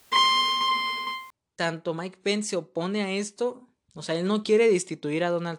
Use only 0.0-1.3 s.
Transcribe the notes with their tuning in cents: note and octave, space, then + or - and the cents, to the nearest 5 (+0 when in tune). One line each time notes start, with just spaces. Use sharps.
C6 +10
C6 +0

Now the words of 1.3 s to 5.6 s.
tanto Mike Pence se opone a esto o sea, él no quiere destituir a Donald